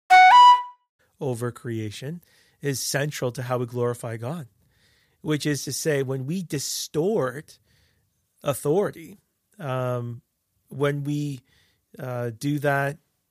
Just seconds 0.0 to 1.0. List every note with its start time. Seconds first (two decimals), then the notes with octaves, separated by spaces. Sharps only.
0.11 F#5
0.31 B5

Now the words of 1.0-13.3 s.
over creation is central to how we glorify God. Which is to say, when we distort authority, um, when we uh, do that